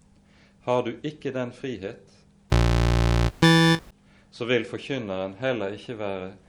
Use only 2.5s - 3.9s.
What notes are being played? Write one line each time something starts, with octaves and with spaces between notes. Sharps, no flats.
A#1
E3 A6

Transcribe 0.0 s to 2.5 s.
Har du ikke den frihet,